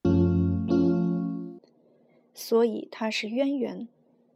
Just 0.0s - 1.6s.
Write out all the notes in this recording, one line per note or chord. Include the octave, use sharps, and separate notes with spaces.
F#2 F3 A3 C#4 F4
F3 A3 C#4 F4